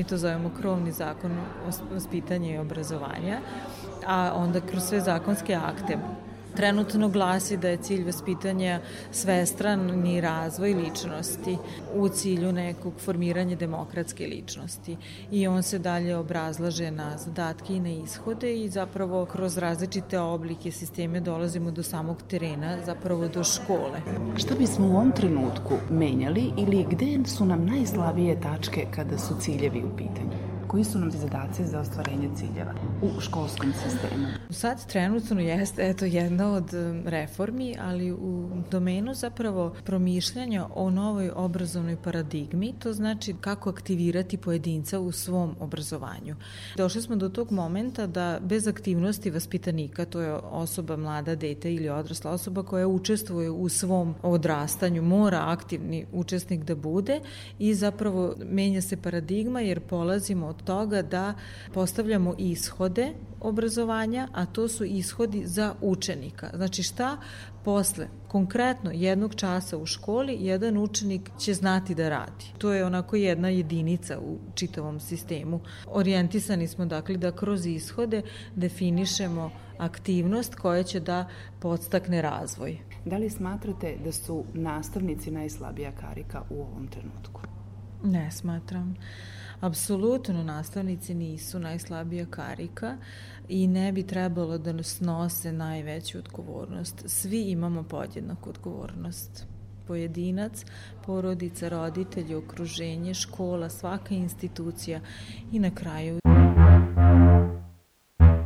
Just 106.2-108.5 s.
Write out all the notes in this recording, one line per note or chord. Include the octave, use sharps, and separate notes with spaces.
E2
F2
E2
F2
F2
E2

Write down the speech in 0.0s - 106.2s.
to zovemo krovni zakon vaspitanja i obrazovanja, a onda kroz sve zakonske akte trenutno glasi da je cilj vaspitanja svestrani razvoj ličnosti u cilju nekog formiranja demokratske ličnosti i on se dalje obrazlaže na zadatke i na ishode i zapravo kroz različite oblike sisteme dolazimo do samog terena, zapravo do škole. Šta bismo u ovom trenutku menjali ili gde su nam najslabije tačke kada su ciljevi u pitanju? Koji su nam zadaci za ostvarenje ciljeva u školskom sistemu? Sad trenutno jeste eto jedna od reformi, ali u domenu zapravo promišljanja o novoj obrazovnoj paradigmi, to znači kako aktivirati pojedinca u svom obrazovanju. Došli smo do tog momenta da bez aktivnosti vaspitanika, to je osoba mlada, dete ili odrasla osoba koja učestvuje u svom odrastanju, mora aktivni učesnik da bude i zapravo menja se paradigma jer polazimo od toga da postavljamo ishode obrazovanja, a to su ishodi za učenika. Znači šta posle konkretno jednog časa u školi jedan učenik će znati da radi. To je onako jedna jedinica u čitavom sistemu. Orijentisani smo dakle da kroz ishode definišemo aktivnost koja će da podstakne razvoj. Da li smatrate da su nastavnici najslabija karika u ovom trenutku? Ne smatram. Apsolutno nastavnici nisu najslabija karika i ne bi trebalo da nas nose najveću odgovornost. Svi imamo podjednaku odgovornost pojedinac, porodica, roditelji, okruženje, škola, svaka institucija i na kraju